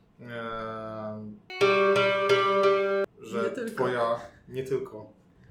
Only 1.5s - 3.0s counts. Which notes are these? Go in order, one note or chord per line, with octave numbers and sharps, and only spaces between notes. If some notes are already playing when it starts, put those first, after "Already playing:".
Already playing: F#4
G3
G3
G3
G3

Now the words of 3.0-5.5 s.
że Nie tylko. Twoja, nie tylko,